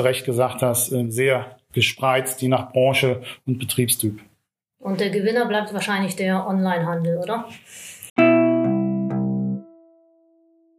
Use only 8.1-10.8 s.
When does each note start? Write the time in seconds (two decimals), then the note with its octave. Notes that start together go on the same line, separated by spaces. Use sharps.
8.18 B2 E4
8.64 C2
9.10 C2